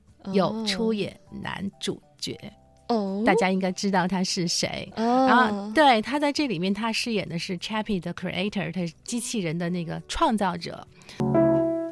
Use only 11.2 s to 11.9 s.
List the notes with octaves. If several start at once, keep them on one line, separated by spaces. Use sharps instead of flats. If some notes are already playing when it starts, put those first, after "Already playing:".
Already playing: D2 C#3 F#3
E4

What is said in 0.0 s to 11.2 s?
有出演男主角，哦，大家应该知道他是谁。哦，然后，对他在这里面，他饰演的是 Chappie 的 creator，他是机器人的那个创造者。